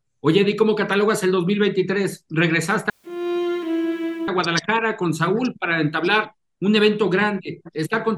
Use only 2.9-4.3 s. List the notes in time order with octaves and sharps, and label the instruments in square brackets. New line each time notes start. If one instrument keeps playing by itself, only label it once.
[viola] F4
E4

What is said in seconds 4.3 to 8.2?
a Guadalajara con Saúl para entablar un evento grande, estar con